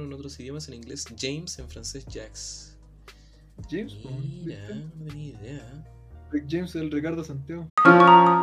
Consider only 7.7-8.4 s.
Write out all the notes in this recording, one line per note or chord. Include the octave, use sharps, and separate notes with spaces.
D#6
F3 C#4 F4 C#6 F6
C#6
A#5 D#6
D#6